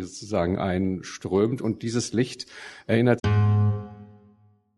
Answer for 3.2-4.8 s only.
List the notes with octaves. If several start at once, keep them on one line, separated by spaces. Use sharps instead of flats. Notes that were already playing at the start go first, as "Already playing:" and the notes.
G#2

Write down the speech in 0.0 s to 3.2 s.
sozusagen einströmt und dieses Licht erinnert